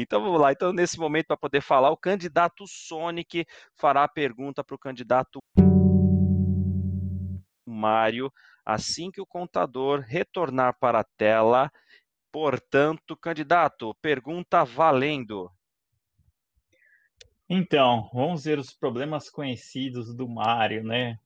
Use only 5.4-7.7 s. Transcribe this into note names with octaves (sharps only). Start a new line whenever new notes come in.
F#2 D3 F#3 G3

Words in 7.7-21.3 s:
Mário assim que o contador retornar para a tela. Portanto, candidato, pergunta valendo. Então, vamos ver os problemas conhecidos do Mário, né?